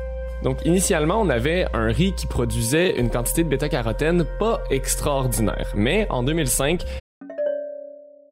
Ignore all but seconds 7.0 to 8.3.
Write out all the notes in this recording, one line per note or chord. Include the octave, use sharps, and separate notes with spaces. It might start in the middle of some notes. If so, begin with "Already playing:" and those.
C#4
E5
D5
C#5